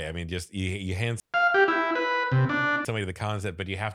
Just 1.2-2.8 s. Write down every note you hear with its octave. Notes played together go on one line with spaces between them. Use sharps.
F5
G4
E4
B4
C3
D4